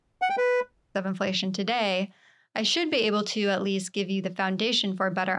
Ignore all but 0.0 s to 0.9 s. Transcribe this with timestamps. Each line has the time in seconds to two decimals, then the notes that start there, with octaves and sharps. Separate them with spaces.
0.22 F#5
0.30 G5
0.38 B4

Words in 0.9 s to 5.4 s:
of inflation today, I should be able to at least give you the foundation for a better